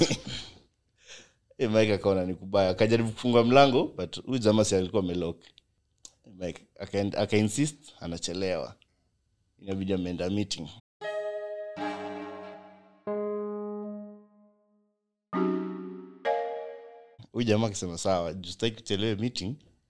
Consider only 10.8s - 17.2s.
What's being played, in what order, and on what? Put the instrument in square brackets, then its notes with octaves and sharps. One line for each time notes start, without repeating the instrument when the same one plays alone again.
[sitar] G#4 D#5
F#2 G#4
[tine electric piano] G#3
[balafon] F#3 C4 C#4 D#4 F#4 G4
A#4 C#5 D#5 F5 G#5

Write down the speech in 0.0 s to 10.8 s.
Eh, mike akaona ni kubaya. Akajaribu kufunga mlango but huyu jamaa si alikuwa melok mike akainsist anachelewa. Inabidi ameenda meeting.